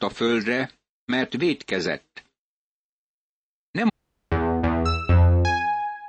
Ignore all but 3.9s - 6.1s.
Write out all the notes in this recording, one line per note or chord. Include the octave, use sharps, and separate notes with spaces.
E2
E2
E6
F2
G#5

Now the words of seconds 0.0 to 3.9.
a földre, mert védkezett. Nem